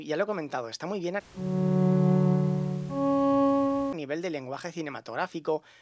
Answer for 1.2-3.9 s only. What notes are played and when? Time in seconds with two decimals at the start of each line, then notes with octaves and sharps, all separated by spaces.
1.37 D3 F#3
2.93 C#4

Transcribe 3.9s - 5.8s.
nivel de lenguaje cinematográfico,